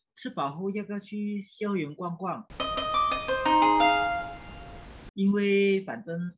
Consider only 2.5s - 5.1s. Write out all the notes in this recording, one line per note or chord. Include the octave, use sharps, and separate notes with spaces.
D#5
D#5
D6
D#5
C5
D#4
G#4
F5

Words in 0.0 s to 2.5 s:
吃饱后要不要去校园逛逛？